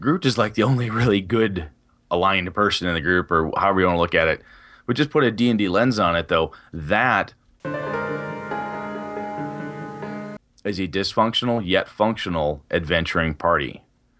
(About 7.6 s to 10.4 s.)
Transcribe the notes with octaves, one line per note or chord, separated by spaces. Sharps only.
D3 C5
D5
G#3 C5
A#4
D3
D3
G#3 G#4
G#3
G#3
G#3
D3
D3
D3
G#3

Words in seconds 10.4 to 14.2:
is a dysfunctional yet functional adventuring party.